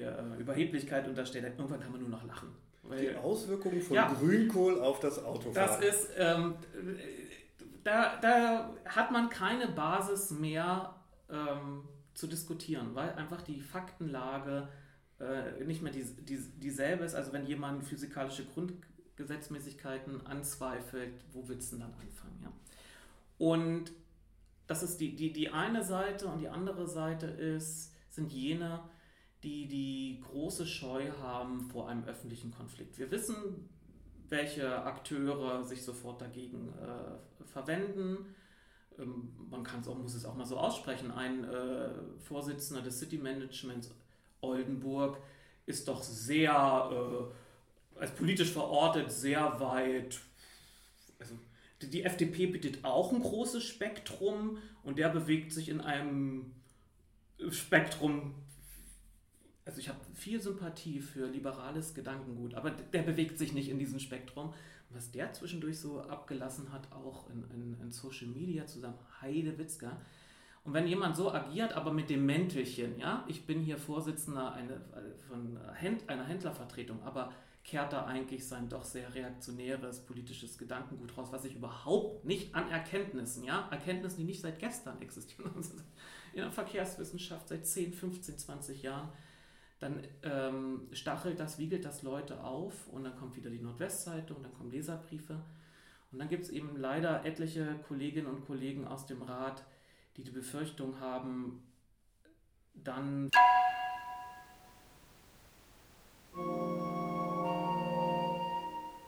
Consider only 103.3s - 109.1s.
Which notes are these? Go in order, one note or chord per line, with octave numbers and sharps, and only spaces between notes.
F#5 B5 G#6 F7
D#2 F3 C#6
A#5